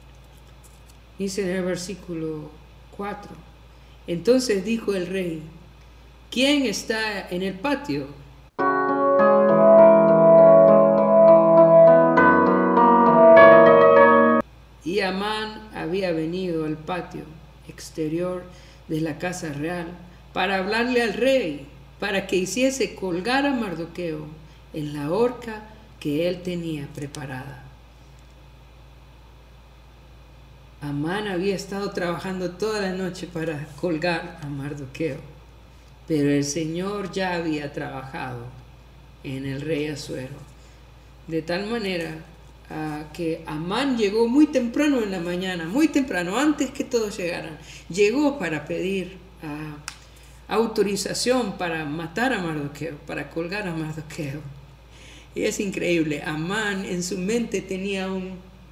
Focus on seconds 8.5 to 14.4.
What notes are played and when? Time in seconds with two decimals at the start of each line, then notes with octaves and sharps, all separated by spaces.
8.59 C#3 F#4
8.89 C#4
9.19 G#3 G#4
9.49 E3
9.78 E3 A#4
10.08 E3
10.38 C#4
10.68 G#3
10.98 E3
11.28 E3
11.57 E4
11.87 B3
12.17 F#2 B4
12.46 F#2
12.77 A#3
13.06 E3
13.36 A#2 C#5
13.51 D#5
13.66 A#2 D#5
13.81 D#5
13.96 D#4 C#5